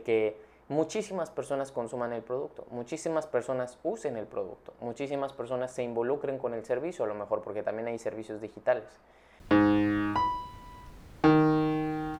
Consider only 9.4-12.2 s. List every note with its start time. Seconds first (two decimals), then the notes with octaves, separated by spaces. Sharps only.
9.51 G#2
10.16 B5
11.24 D#3